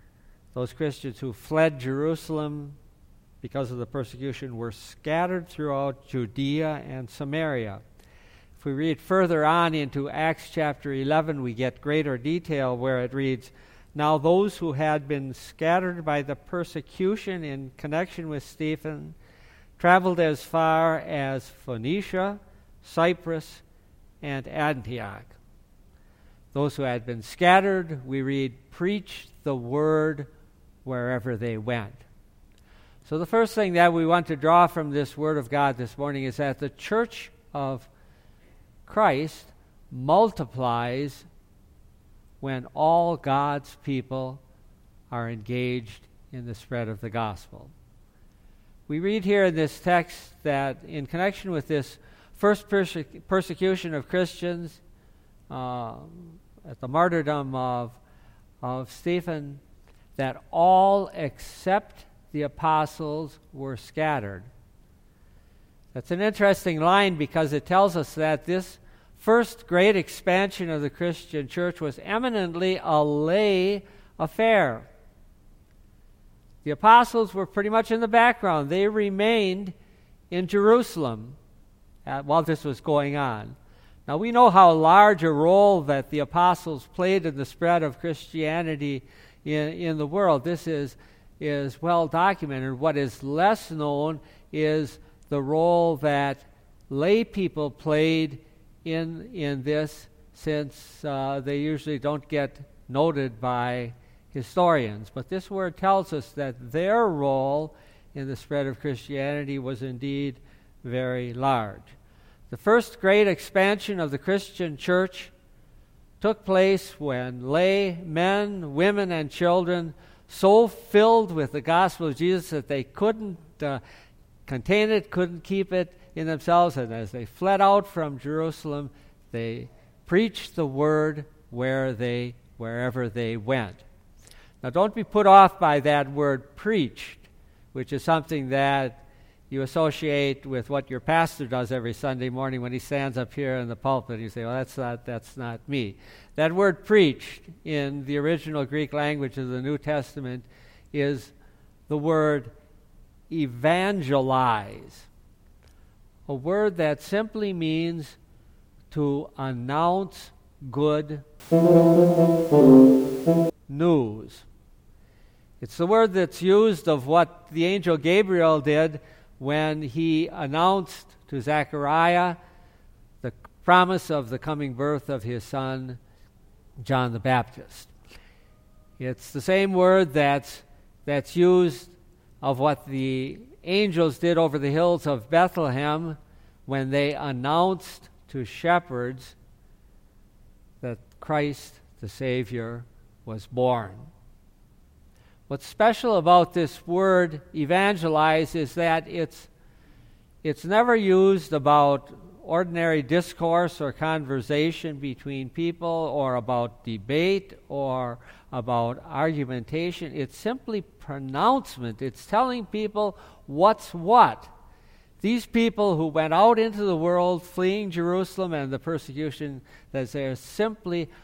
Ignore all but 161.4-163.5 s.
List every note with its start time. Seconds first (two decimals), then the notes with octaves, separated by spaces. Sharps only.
161.52 E3
161.64 F3
161.74 E3
161.96 F3
162.17 E3
162.52 D3
162.61 C3
163.26 E3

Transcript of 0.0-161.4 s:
those Christians who fled Jerusalem because of the persecution were scattered throughout Judea and Samaria. If we read further on into Acts chapter 11, we get greater detail where it reads, Now those who had been scattered by the persecution in connection with Stephen traveled as far as Phoenicia, Cyprus, and Antioch. Those who had been scattered, we read, preached the word wherever they went. So, the first thing that we want to draw from this Word of God this morning is that the church of Christ multiplies when all God's people are engaged in the spread of the gospel. We read here in this text that in connection with this first perse- persecution of Christians, uh, at the martyrdom of, of Stephen, that all except the apostles were scattered. That's an interesting line because it tells us that this first great expansion of the Christian church was eminently a lay affair. The apostles were pretty much in the background. They remained in Jerusalem uh, while this was going on. Now, we know how large a role that the apostles played in the spread of Christianity in, in the world. This is, is well documented. What is less known is the role that lay people played in, in this, since uh, they usually don't get noted by historians. But this word tells us that their role in the spread of Christianity was indeed very large. The first great expansion of the Christian church took place when lay men, women, and children so filled with the gospel of Jesus that they couldn't uh, contain it, couldn't keep it in themselves, and as they fled out from Jerusalem, they preached the word where they wherever they went. Now, don't be put off by that word preached, which is something that you associate with what your pastor does every Sunday morning when he stands up here in the pulpit. You say, well, that's not, that's not me. That word preached in the original Greek language of the New Testament is the word evangelize, a word that simply means to announce good